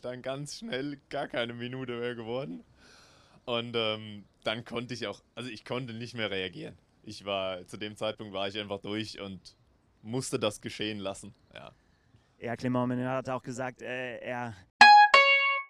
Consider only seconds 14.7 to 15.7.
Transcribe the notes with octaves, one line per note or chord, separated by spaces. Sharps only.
G#5
C#5